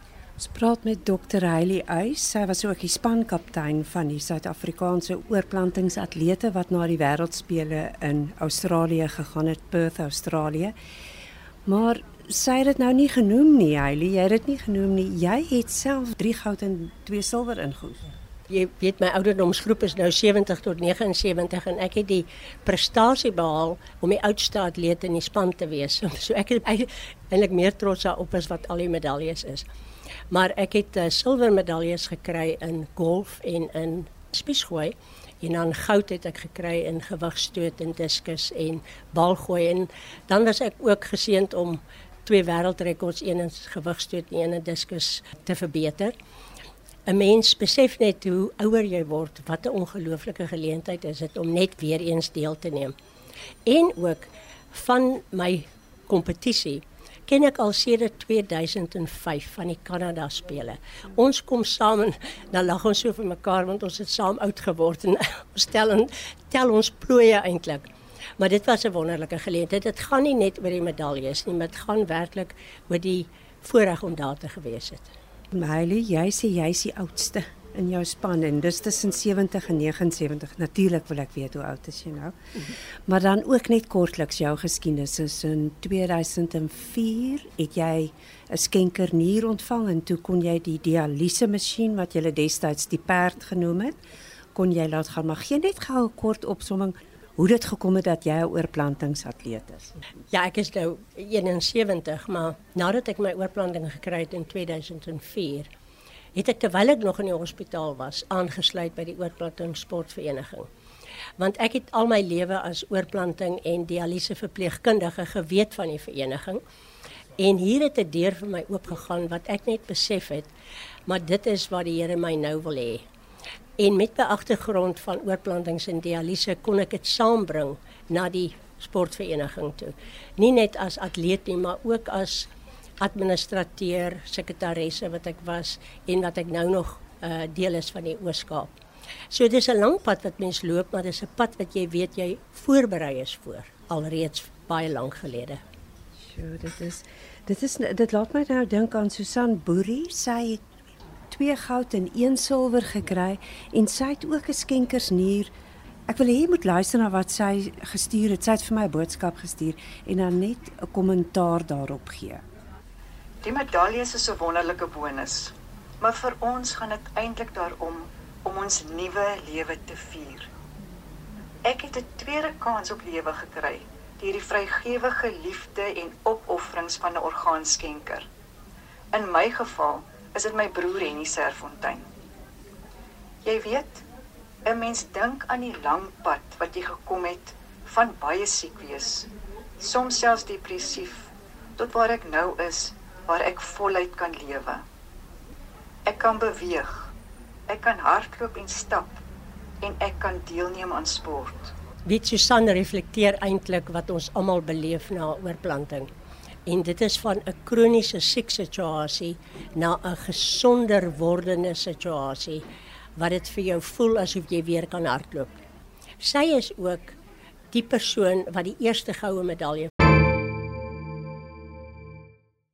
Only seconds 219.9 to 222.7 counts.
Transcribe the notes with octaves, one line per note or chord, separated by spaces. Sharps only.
D#2 A2 A4 C5 D7